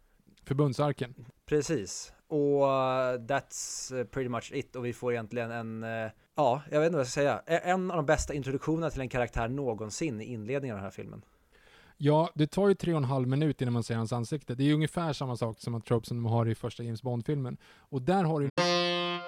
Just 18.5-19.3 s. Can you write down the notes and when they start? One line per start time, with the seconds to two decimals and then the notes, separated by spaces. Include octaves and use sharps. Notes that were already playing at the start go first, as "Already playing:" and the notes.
18.58 F3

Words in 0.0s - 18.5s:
Förbundsarken. Precis, och uh, that's uh, pretty much it och vi får egentligen en, ja, jag vet inte vad jag ska säga, en av de bästa introduktionerna till en karaktär någonsin i inledningen av den här filmen. Ja, det tar ju tre och en halv minut innan man ser hans ansikte. Det är ju ungefär samma sak som att trope som de har i första James Bond-filmen. Och där har du Mm.